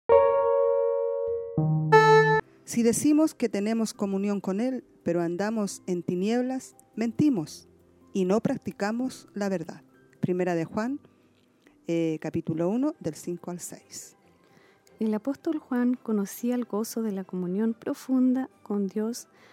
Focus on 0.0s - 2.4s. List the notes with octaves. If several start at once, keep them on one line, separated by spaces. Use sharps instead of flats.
A#4 C#5
D#3
A4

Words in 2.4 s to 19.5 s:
Si decimos que tenemos comunión con Él, pero andamos en tinieblas, mentimos y no practicamos la verdad. Primera de Juan, eh, capítulo 1, del 5 al 6. El apóstol Juan conocía el gozo de la comunión profunda con Dios